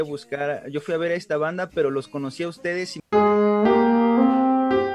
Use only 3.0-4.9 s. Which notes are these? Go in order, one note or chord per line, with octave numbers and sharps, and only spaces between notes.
G#3 G#4
A#3 G4
C4
G4